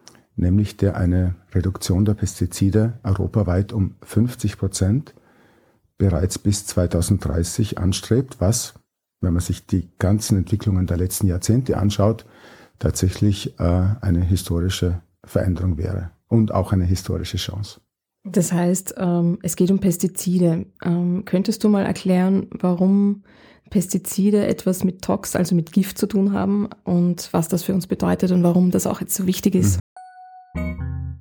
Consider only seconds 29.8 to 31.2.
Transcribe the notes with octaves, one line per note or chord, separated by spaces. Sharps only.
F#5
D#2 F3 B3 D#5 C#7
E2 C3